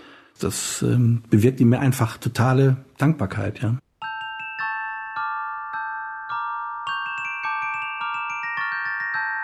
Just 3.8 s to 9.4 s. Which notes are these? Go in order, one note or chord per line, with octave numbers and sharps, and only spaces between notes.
A5 E6 G6 F7
F7
E7
A5 C#6 E6 G6 A6
A5 D6 F6
A5 E6 G6
A#5 D6 F6
C#6 G6 F7
E7
E7
D7
A5 D6 G6 C#7
D7
E7
F7
A#5 D6 F6 F7
E7
D7
A#6
C#6 F6 A6
G6
A6
A#6
A5 E6 G6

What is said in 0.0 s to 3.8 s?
das ähm, bewirkt in mir einfach totale Dankbarkeit, ja.